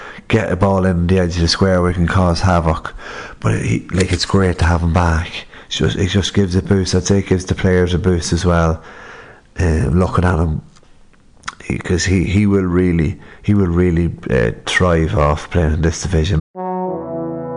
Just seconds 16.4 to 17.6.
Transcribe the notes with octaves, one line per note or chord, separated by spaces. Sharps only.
F#3
E2 C#3 E3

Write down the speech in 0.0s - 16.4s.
get a ball in the edge of the square where we can cause havoc, but it, like it's great to have him back. It's just it just gives a boost. I'd say it gives the players a boost as well. Uh, looking at him because he, he will really he will really uh, thrive off playing in this division,